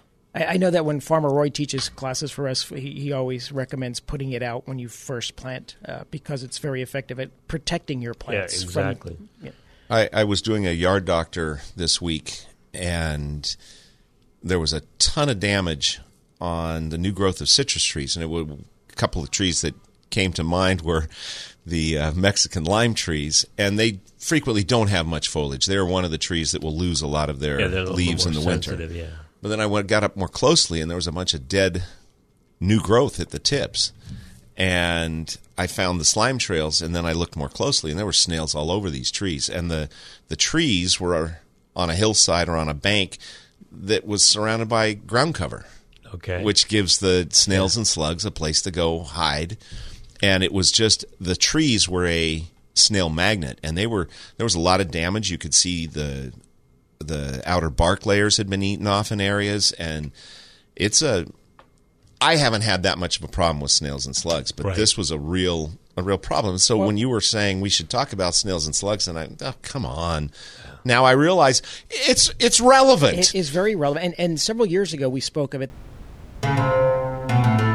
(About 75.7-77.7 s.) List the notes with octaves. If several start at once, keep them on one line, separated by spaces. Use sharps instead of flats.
C#3
C3
B2
A2
A2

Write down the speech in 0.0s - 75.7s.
I, I know that when Farmer Roy teaches classes for us, he, he always recommends putting it out when you first plant uh, because it's very effective at protecting your Yeah, plants. exactly. From, yeah. I, I was doing a yard doctor this week, and there was a ton of damage on the new growth of citrus trees, and it was a couple of trees that came to mind were the uh, Mexican lime trees, and they frequently don't have much foliage. They're one of the trees that will lose a lot of their Yeah, they're a little leaves in the winter. Yeah. But then I went got up more closely, and there was a bunch of dead new growth at the tips. And I found the slime trails, and then I looked more closely, and there were snails all over these trees. And the the trees were on a hillside or on a bank that was surrounded by ground cover. Okay. which gives the snails and slugs a place to go hide. And it was just the trees were a snail magnet, and they were there was a lot of damage. You could see the the outer bark layers had been eaten off in areas, and it's a. I haven't had that much of a problem with snails and slugs, but Right. this was a real a real problem. So when you were saying we should talk about snails and slugs, and I oh come on, now I realize it's it's relevant. It is very relevant. And, and several years ago, we spoke of it.